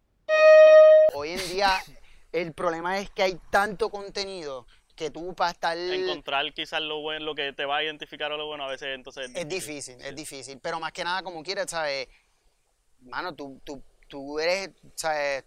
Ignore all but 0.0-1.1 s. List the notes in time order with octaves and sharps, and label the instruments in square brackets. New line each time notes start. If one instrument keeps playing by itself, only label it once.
[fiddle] D#5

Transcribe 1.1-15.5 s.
Hoy en día el problema es que hay tanto contenido que tú para estar... encontrar quizás lo bueno, lo que te va a identificar o lo bueno, a veces entonces Es difícil, es difícil, pero más que nada como quieras, ¿sabes? Mano, tú, tú, tú, eres, ¿sabes?